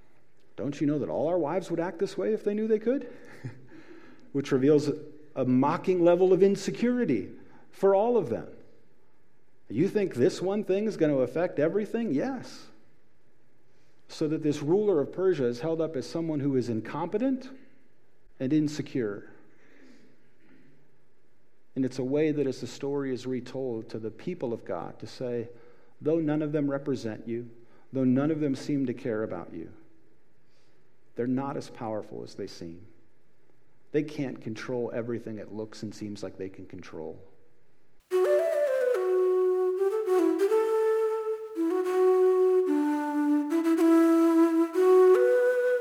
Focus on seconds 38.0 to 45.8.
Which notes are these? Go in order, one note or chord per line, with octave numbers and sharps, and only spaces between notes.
F#4
D5
E5
D5
C5
B4
F#4
G4
A4
F#4
E4
G4
A4
E4
F#4
F#4
D4
E4
E4
F#4
E4
F#4
B4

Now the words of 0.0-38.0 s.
Don't you know that all our wives would act this way if they knew they could? Which reveals a mocking level of insecurity for all of them. You think this one thing is going to affect everything? Yes. So that this ruler of Persia is held up as someone who is incompetent and insecure. And it's a way that, as the story is retold to the people of God, to say, though none of them represent you, though none of them seem to care about you, they're not as powerful as they seem. They can't control everything it looks and seems like they can control.